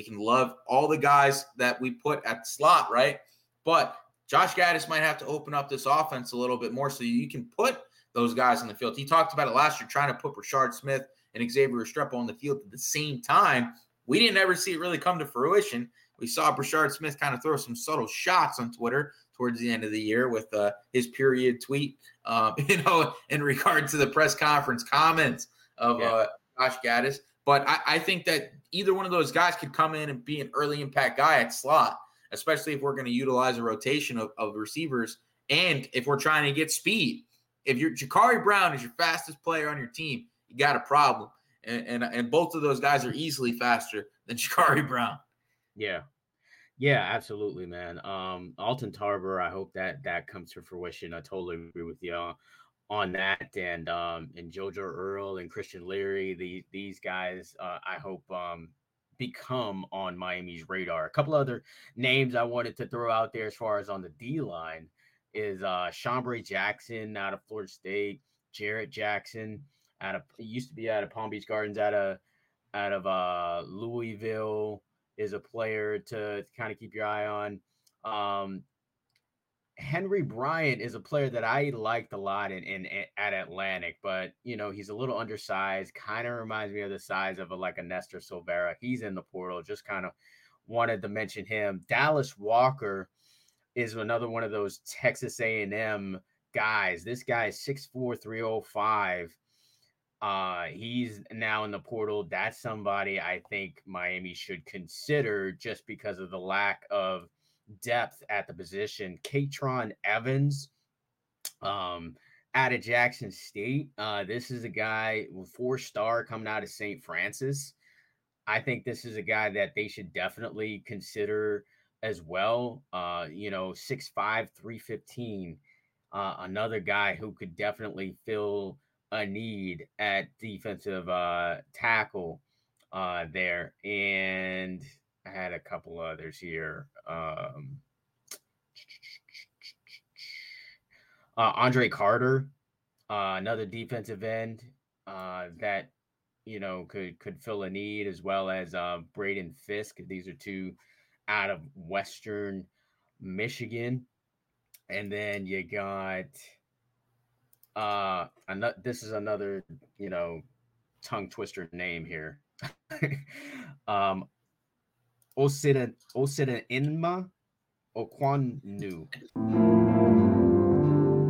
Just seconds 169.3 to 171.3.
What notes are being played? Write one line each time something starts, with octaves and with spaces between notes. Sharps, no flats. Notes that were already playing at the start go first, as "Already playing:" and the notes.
A2
F3 A#3 E4
A2
F3 A#3 E4
G2
F3 C4 F4
G2
F3 C4 F4
D3
G3 D4
D3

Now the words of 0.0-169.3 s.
can love all the guys that we put at slot, right? But Josh Gattis might have to open up this offense a little bit more so you can put those guys in the field. He talked about it last year, trying to put Brashard Smith and Xavier Restrepo on the field at the same time. We didn't ever see it really come to fruition. We saw Brashard Smith kind of throw some subtle shots on Twitter towards the end of the year with uh, his period tweet, um, you know, in regard to the press conference comments of yeah. uh, Josh Gattis. But I, I, think that either one of those guys could come in and be an early impact guy at slot, especially if we're going to utilize a rotation of, of receivers and if we're trying to get speed. If you're Jacurri Brown is your fastest player on your team, you got a problem. And, and, and both of those guys are easily faster than Jacurri Brown. Yeah. Yeah, absolutely, man. Um, Alton Tarbor, I hope that that comes to fruition. I totally agree with you on that and um and Jojo Earle and Christian Leary, the, these guys, uh, I hope um become on Miami's radar. A couple other names I wanted to throw out there as far as on the D line is uh Chambray Jackson out of Florida State, Jarrett Jackson out of he used to be out of Palm Beach Gardens out of out of uh Louisville is a player to, to kind of keep your eye on. Um, Henry Bryant is a player that I liked a lot in, in, in, at Atlantic, but you know he's a little undersized. Kind of reminds me of the size of a, like a Nesta Silvera. He's in the portal. Just kind of wanted to mention him. Dallas Walker is another one of those Texas A&M guys. This guy is 6'4", 305. Uh, he's now in the portal. That's somebody I think Miami should consider just because of the lack of depth at the position. Katron Evans, um, out of Jackson State. Uh, this is a guy four star coming out of St. Francis. I think this is a guy that they should definitely consider as well. Uh, you know, 6'5, 315. Uh, another guy who could definitely fill a need at defensive uh, tackle uh, there. And I had a couple others here. Um, uh, Andre Carter, uh, another defensive end uh, that you know could could fill a need, as well as uh, Braden Fisk. These are two out of Western Michigan, and then you got uh, another. This is another you know tongue twister name here. um, Osita Inma Okwanu